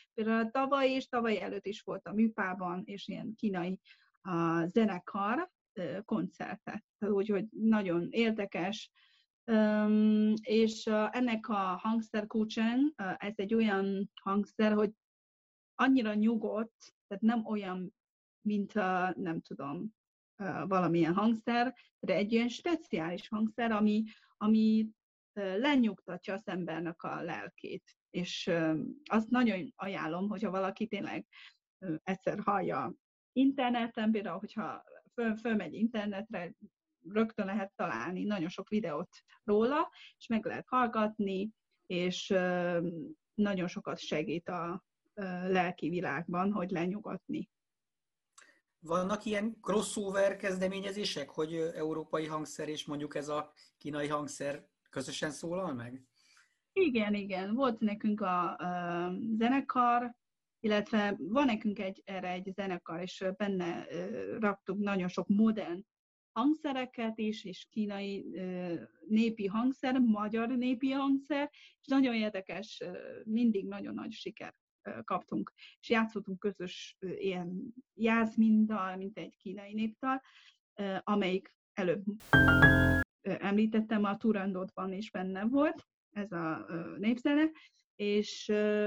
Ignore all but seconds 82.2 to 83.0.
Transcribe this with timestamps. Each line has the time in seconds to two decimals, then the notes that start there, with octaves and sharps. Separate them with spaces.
82.33 F1 G6
82.48 F6
82.62 F1 G#6